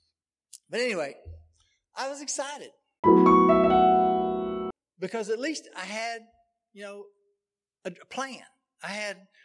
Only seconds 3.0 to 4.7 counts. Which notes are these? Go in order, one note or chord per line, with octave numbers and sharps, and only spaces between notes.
A2 F#3 B3 B5
C#6
E5
E5
F#5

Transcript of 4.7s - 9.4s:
because at least I had, you know, a, a plan. I had,